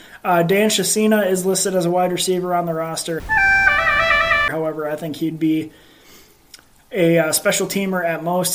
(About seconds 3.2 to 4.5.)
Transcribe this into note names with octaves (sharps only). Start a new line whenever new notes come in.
A5
G5
D5
E5
D5
E5
D5
E5
D5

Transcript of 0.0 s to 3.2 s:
Uh, Dan Chisena is listed as a wide receiver on the roster.